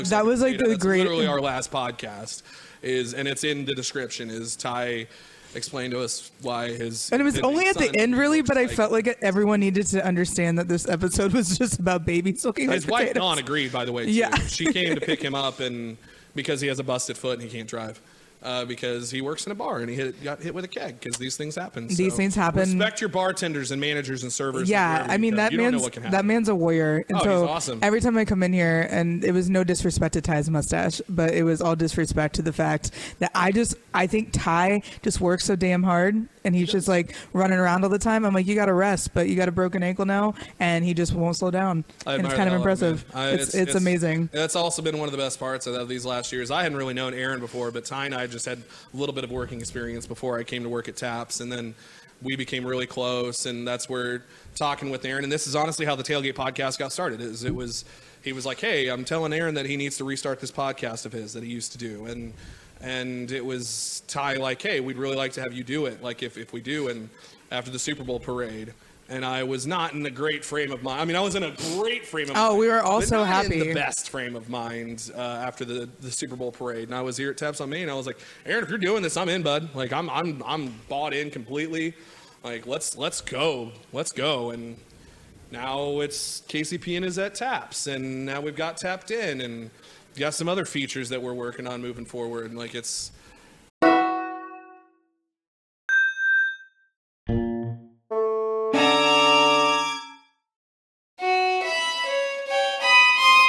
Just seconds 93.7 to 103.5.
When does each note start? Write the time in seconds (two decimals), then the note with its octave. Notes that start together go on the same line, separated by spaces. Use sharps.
93.82 E4 F#4 B4 E5
95.89 G6
97.29 A#2
98.11 A3
98.73 D3 C#4 A4 D#5 F#5 A#5 D6 G#6
101.20 F#4
101.63 E5 B5
102.06 C#5
102.47 C#5 G5
102.81 B5 D#6
103.17 C6 D#6